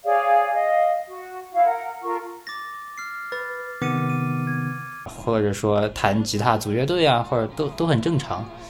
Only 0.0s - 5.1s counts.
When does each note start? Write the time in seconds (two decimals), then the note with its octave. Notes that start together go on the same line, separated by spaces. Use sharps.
0.04 G#4 C#5 D5 F5
0.53 D#5 F5
1.07 F#4
1.52 E4 F#4 F5
1.65 A#4 F#5
2.03 F4 A4 A#4 C#6
2.47 D6 A6 A#6
2.98 F6 C7
3.32 B4 A6
3.82 C3 D#3 B3 D6 C#7 D#7
4.10 D#7
4.47 G#6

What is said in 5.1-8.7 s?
或者说弹吉他组乐队啊，或者都都很正常。